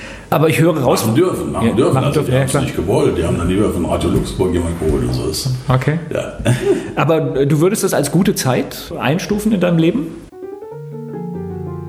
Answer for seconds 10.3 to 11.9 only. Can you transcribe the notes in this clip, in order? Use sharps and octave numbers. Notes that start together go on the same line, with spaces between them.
F#4
G4
G#4
A4
D3 A#4
A#3 A4
A4
F3 G#4
F#2 G4
F#4
D3
F4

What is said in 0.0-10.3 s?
Aber ich höre raus. Machen dürfen, machen ja, dürfen. Machen also, dürfen. Die ja, haben es nicht gewollt. Die haben dann lieber von Radio Luxemburg jemand geholt und so ist. Okay. Ja. Aber du würdest das als gute Zeit einstufen in deinem Leben?